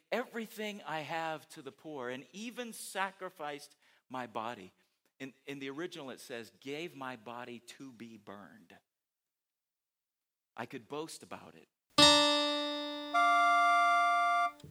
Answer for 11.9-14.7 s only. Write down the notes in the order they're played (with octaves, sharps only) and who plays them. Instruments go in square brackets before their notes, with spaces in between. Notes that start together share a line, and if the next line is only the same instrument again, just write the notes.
[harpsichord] D4 A#5
[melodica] F5 D6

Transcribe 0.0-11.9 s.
everything I have to the poor and even sacrificed my body, in, in the original it says, gave my body to be burned. I could boast about it.